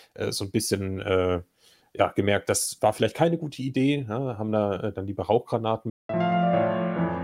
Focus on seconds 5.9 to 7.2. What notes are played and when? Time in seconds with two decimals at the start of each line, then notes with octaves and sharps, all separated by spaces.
6.09 A2 F3 E5
6.20 F5
6.32 F5
6.43 D5
6.53 A2 F3 C#5
6.96 F2 E3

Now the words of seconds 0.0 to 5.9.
äh, so ein bisschen äh, ja, gemerkt, das war vielleicht keine gute Idee, ja, haben da äh, dann lieber Rauchgranaten